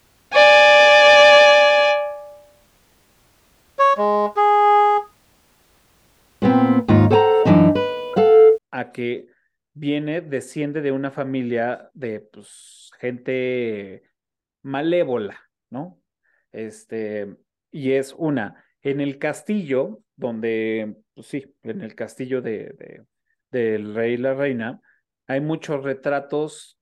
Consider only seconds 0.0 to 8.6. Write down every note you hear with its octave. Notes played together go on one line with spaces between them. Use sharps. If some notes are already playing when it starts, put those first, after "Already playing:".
D5 G#5
C#5
G#3
G#4
A#2 B3 C4
D#2 G#2 D#4 F4
A4 C5 F#5 G#5 A#5
F#2 D#3 E3 D4 D#4
B4
A4 F5 F#5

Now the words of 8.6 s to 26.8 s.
a que viene, desciende de una familia de pues, gente malévola, ¿no? Este, y es una en el castillo, donde, pues sí, en el castillo de, del rey y la reina, hay muchos retratos